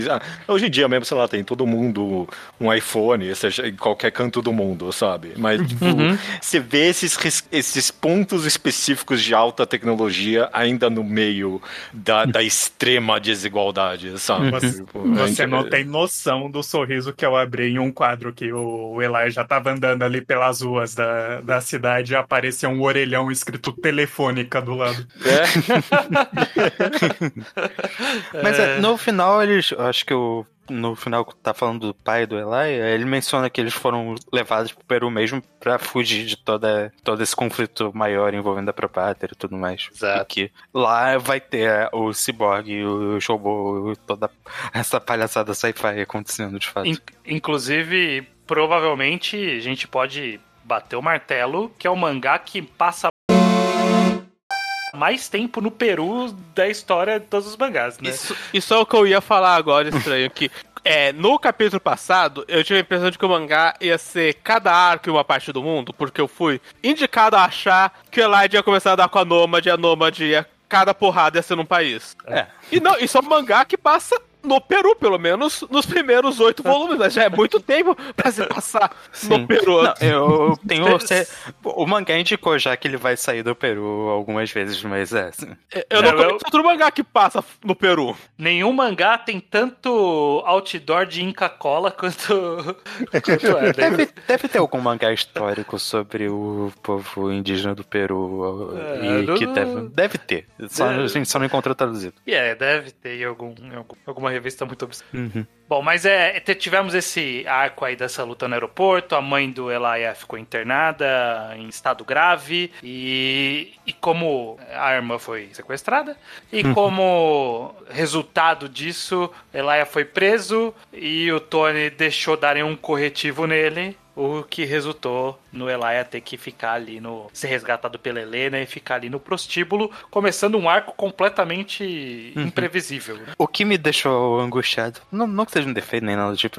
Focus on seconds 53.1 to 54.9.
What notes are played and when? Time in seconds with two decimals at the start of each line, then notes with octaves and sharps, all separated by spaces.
53.29 F#3 A3 F4
54.51 G5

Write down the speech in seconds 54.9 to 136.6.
mais tempo no Peru da história de todos os mangás, né? Isso, isso é o que eu ia falar agora, estranho, que é, no capítulo passado, eu tive a impressão de que o mangá ia ser cada arco em uma parte do mundo, porque eu fui indicado a achar que o Elide ia começar a dar com a Nômade, e a Nômade ia cada porrada ia ser num país. É. E não, isso é um mangá que passa no Peru, pelo menos nos primeiros oito volumes, mas já é muito tempo pra se passar no Sim. Peru. Não, eu tenho. cê- o mangá indicou já que ele vai sair do Peru algumas vezes, mas é. assim, Eu não Não, conheço eu- outro mangá que passa no Peru. Nenhum mangá tem tanto outdoor de Inca Cola quanto, quanto é. Deve, deve ter algum mangá histórico sobre o povo indígena do Peru. É, e não- que deve, deve ter. Só, É. A gente só não encontrou traduzido. E é, deve ter em, algum, em algum- alguma revista muito obscura. Uhum. Bom, mas é, te- tivemos esse arco aí dessa luta no aeroporto, a mãe do Elia ficou internada em estado grave, e, e como a irmã foi sequestrada, e como resultado disso, Elia foi preso e o Tony deixou darem um corretivo nele. O que resultou no Elia ter que ficar ali no. ser resgatado pela Helena e ficar ali no prostíbulo, começando um arco completamente imprevisível. né? O que me deixou angustiado, não, não que seja um defeito nem nada do tipo,